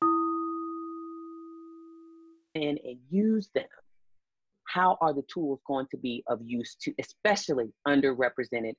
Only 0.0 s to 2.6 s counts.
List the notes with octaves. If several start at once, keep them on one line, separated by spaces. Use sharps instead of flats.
E4 D#6